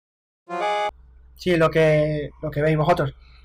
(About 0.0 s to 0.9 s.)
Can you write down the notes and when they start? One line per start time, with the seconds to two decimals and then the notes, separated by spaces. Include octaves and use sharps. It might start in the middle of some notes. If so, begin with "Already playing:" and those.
0.49 F3 F#3 F4
0.60 G#4 D#5 F#5 G#5 D6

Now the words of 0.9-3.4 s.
sí, lo que, lo que veis vosotros?